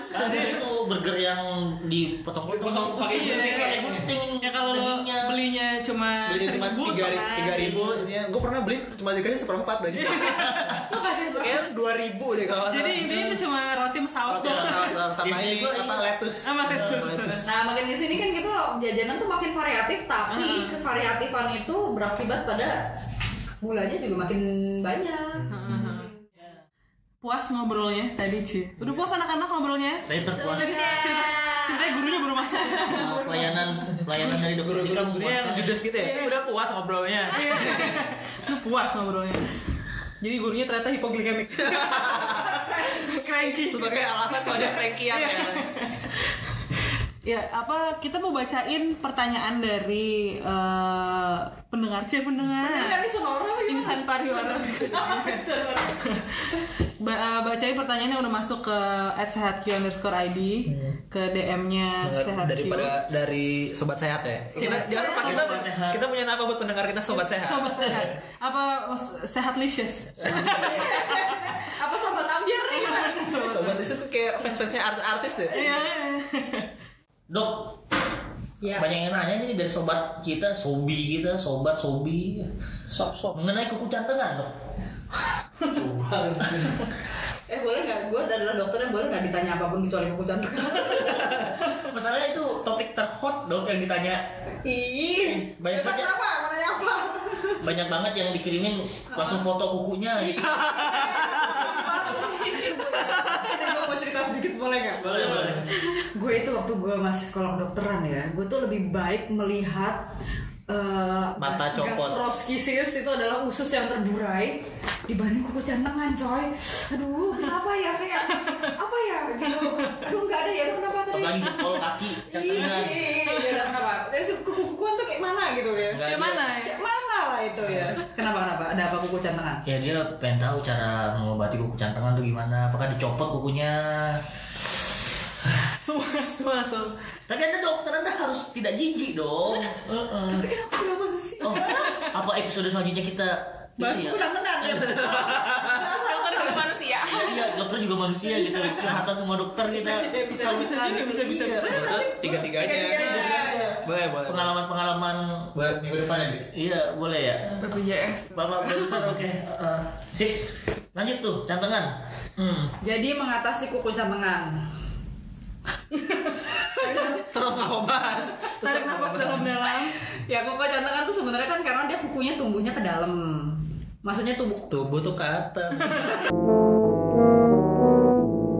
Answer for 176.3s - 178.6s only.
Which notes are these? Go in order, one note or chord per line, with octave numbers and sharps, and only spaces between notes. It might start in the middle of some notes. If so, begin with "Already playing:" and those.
Already playing: A1 A2 F3
A3
G#1 G#2 E3
A#3
D#2 D#3 F#3
B3
A#1 A2 E3